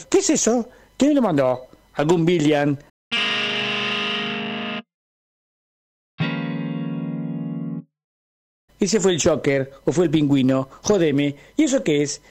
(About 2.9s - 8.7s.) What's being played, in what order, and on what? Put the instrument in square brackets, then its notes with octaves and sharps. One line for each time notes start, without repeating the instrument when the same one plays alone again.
[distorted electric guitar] G#3 A#3
[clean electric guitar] D#3 F3 G#3 A#3 C#4 B4